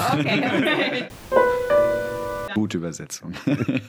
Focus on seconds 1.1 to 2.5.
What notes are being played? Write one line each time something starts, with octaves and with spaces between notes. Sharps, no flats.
C5
B4
D5